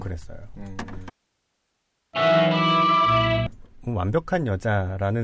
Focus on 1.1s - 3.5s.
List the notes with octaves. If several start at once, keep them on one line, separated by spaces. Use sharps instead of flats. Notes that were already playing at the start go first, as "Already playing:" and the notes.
D#3 E3 F#3 C#4 F#4 E5
E4 D6
B1 A#2